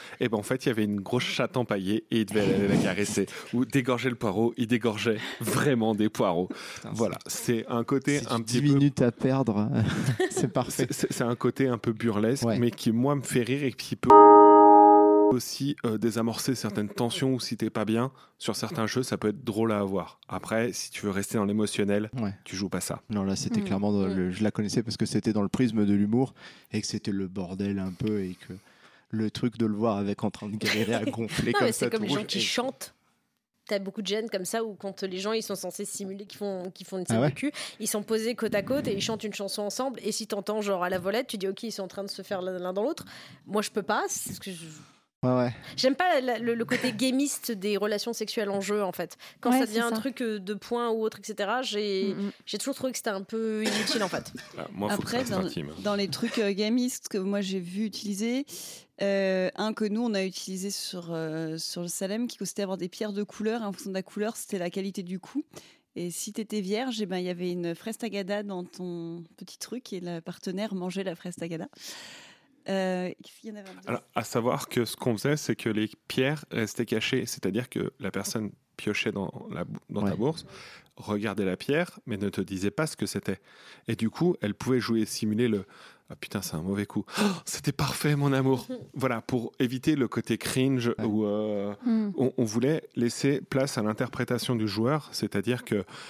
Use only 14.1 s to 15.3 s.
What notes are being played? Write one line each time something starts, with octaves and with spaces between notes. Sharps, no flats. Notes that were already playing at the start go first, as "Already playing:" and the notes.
Already playing: D#4 G#4